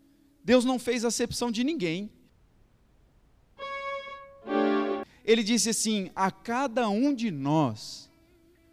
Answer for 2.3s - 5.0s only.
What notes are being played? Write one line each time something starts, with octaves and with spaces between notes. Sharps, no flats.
C#5
A3 D4 F4 G4 C#5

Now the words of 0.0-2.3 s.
Deus não fez acepção de ninguém